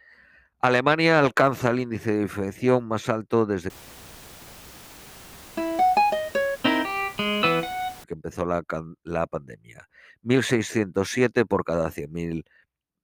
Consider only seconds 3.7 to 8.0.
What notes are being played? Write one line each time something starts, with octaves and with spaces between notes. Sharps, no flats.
E4
F#5
G#5
D#5
C#5
C4 D#4 E4 A#4
G4
G#3
E3 B3 B4 E6
F#5